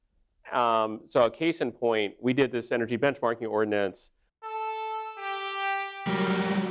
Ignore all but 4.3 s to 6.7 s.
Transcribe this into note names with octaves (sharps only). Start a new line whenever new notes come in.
A4
G4
F#3 G3 A#4